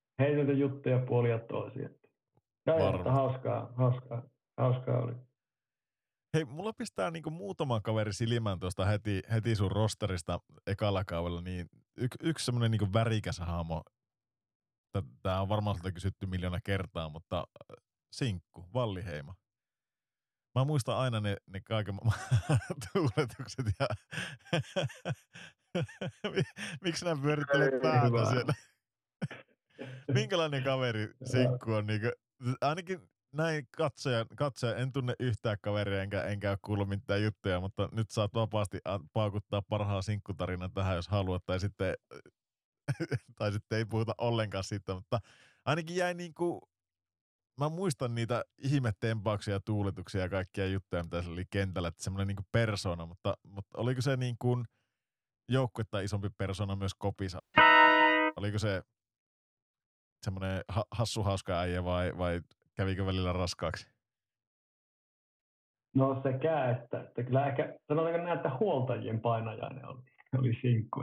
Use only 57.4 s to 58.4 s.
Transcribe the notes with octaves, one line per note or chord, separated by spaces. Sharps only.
D#4 B4 E5 A#5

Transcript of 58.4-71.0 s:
Oliko se semmoinen ha- hassu hauska äijä vai, vai kävikö välillä raskaaksi? No sekä, että, että kyllä ehkä sanotaanko näin, että huoltajien painajainen oli, oli sinkku.